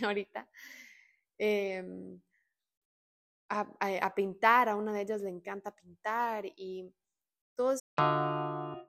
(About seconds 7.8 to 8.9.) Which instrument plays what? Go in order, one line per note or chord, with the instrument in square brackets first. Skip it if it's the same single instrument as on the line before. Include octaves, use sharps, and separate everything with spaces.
[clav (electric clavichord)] D3 [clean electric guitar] F4 F#4 D#5